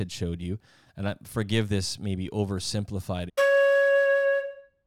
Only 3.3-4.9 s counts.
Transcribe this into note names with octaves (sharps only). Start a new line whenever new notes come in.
C#5